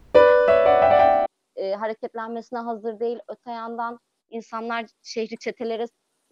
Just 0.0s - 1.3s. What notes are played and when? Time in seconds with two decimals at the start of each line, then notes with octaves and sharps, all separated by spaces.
0.15 B4 D5
0.48 C#5 E5
0.66 D5 F#5
0.82 E5 G5
0.90 D5 F#5
0.99 E5 G5